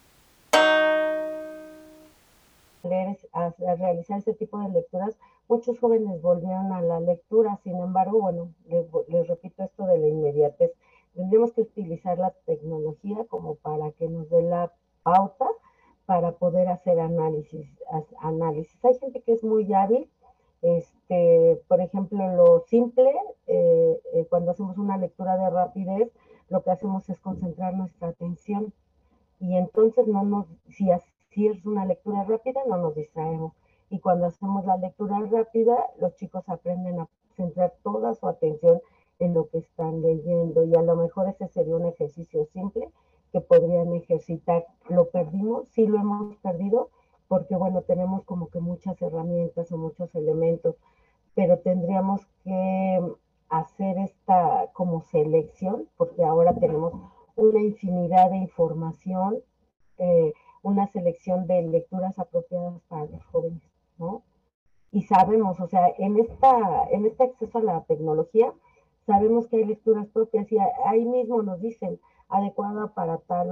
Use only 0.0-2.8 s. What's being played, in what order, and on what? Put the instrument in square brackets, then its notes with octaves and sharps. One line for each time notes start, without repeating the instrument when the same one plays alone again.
[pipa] F#3 D#4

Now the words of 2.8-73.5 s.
leer, a, realizar ese tipo de lecturas, muchos jóvenes volvieron a la lectura, sin embargo, bueno, les, repito esto de la inmediatez, tendríamos que utilizar la tecnología como para que nos dé la pauta para poder hacer análisis, análisis. Hay gente que es muy hábil, este, por ejemplo, lo simple, eh, eh, cuando hacemos una lectura de rapidez, lo que hacemos es concentrar nuestra atención y entonces no nos, si, si es una lectura rápida, no nos distraemos. Y cuando hacemos la lectura rápida, los chicos aprenden a centrar toda su atención en lo que están leyendo y a lo mejor ese sería un ejercicio simple que podrían ejercitar. ¿Lo perdimos? Sí lo hemos perdido porque bueno, tenemos como que muchas herramientas o muchos elementos, pero tendríamos que hacer esta como selección porque ahora tenemos una infinidad de información, eh, una selección de lecturas apropiadas para los jóvenes, ¿no? Y sabemos, o sea, en, esta, en este acceso a la tecnología, sabemos que hay lecturas propias y ahí mismo nos dicen, adecuada para tal